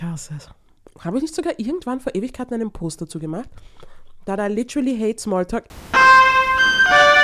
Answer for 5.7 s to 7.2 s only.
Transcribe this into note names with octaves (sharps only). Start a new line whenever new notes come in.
C5
G6
D5 F#5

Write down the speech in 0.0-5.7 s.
hasse es. Habe ich nicht sogar irgendwann vor Ewigkeiten einen Post dazu gemacht? Da I literally hate Smalltalk.